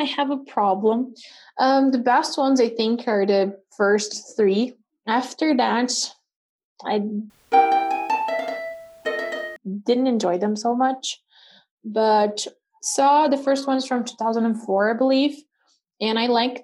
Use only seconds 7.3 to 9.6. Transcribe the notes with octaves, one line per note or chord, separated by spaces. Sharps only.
E4 G4 A#4 G5
G5
G#5
A5
E5
F5
E5
F4 A4 D#5
E5
D#5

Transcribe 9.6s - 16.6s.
didn't enjoy them so much. But Saw, the first one's from 2004, I believe, and I like